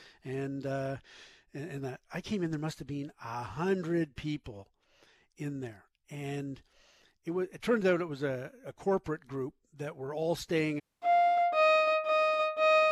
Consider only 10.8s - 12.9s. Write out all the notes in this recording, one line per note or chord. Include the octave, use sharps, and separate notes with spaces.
F5
D#5
D#5
D#5